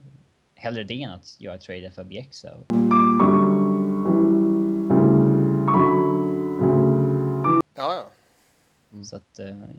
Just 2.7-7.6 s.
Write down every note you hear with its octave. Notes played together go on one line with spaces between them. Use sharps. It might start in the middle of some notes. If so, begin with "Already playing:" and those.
Already playing: A#2 G3
D6
F#2 D3 G3 C#6
F#2 E3 G3
D2 C#3 E3 G3
C#6
F#2 D3 F#3 B5
D2 C#3 F#3
E3 D6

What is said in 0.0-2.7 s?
hellre det än att göra trade för Bjäxa.